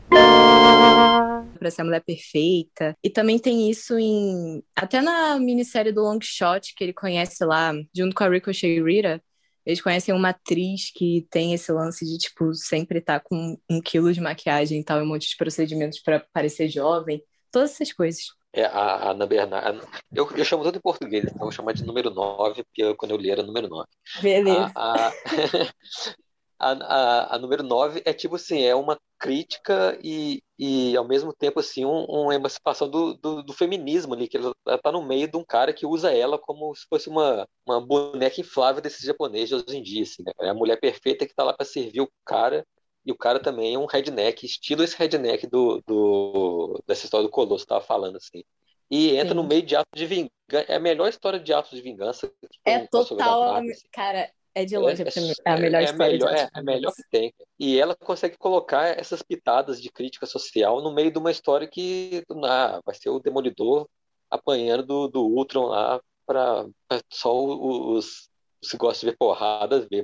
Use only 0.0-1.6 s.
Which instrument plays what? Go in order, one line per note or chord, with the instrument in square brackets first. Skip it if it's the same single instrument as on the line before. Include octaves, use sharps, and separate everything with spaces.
[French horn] D2 [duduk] A#3 [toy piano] F#4 D#5 [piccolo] C6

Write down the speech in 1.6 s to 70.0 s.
para ser a mulher perfeita. E também tem isso em. Até na minissérie do Long Shot, que ele conhece lá, junto com a Ricochet Rita, eles conhecem uma atriz que tem esse lance de, tipo, sempre estar com um quilo de maquiagem e tal, e um monte de procedimentos para parecer jovem. Todas essas coisas. É a Ana Bernardo. Eu, eu chamo tudo em português, então eu vou chamar de número 9, porque eu- quando eu li era número 9. Beleza. A, a, a, a número 9 é tipo assim, é uma crítica e, e ao mesmo tempo assim, um, uma emancipação do, do, do feminismo ali, que ela, ela tá no meio de um cara que usa ela como se fosse uma, uma boneca inflável desses japoneses de hoje em dia, assim, né? É a mulher perfeita que tá lá para servir o cara, e o cara também é um redneck, estilo esse redneck do, do, dessa história do Colosso que tava falando, assim. E entra Sim. no meio de atos de vingança. É a melhor história de atos de vingança que tem É total. Marvel, assim. Cara, é de longe a prime- a melhor é, história melhor, é, é a melhor que tem. E ela consegue colocar essas pitadas de crítica social no meio de uma história que ah, vai ser o Demolidor apanhando do, do Ultron lá para só os, os que gostam de ver porradas ver,